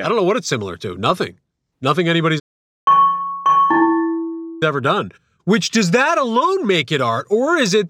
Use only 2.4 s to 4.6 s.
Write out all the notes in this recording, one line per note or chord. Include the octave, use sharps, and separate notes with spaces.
C#6
C#6
E4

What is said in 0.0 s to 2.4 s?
I don't know what it's similar to. Nothing. Nothing anybody's